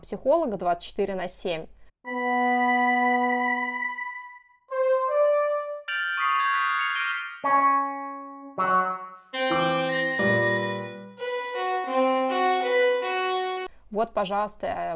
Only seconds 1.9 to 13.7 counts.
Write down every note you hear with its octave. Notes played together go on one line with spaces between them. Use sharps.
B3 B5
C5
D5
F6 G6 A6 D7 F7 F#7
C#6 D#6 B6 C7
G6 G#6
F#6 B6 C7
C7 C#7 F7
D6 F6 A#6 D7 D#7 G7
C#4
F#3
C4 G5
E3 D6 F#7
A#6
A#2 G3 B4 D5
B4
F#4
C4
F#4
B4
F#4